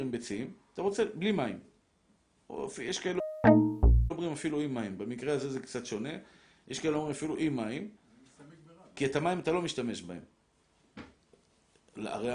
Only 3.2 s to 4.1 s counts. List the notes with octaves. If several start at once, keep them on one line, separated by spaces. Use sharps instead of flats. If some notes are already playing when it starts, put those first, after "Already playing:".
Already playing: D#5
A#2 A3 D#4
A#1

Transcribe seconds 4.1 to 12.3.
אומרים אפילו עם מים, במקרה הזה זה קצת שונה, יש כאלה אומרים אפילו עם מים, כי את המים אתה לא משתמש בהם. הרי